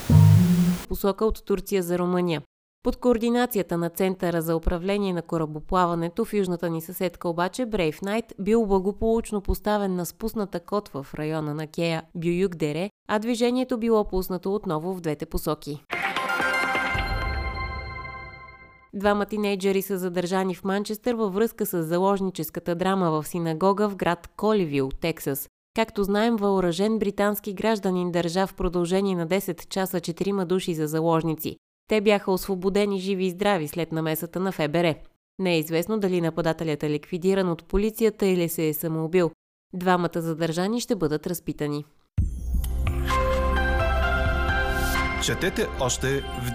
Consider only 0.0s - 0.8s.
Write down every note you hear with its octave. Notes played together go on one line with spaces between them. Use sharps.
G#2 D#3 A3
F3 F#3